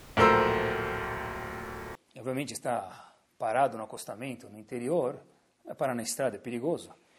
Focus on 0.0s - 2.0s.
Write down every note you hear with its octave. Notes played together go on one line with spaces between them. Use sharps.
D1 A#1 A3 A#4 C5 E6